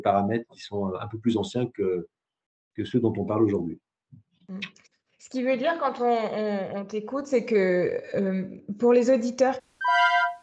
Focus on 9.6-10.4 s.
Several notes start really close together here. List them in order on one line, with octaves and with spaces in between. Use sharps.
G6 B5 F5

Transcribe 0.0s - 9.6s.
paramètres qui sont un peu plus anciens que, que ceux dont on parle aujourd'hui. Ce qui veut dire, quand on, t'écoute, c'est que euh, pour les auditeurs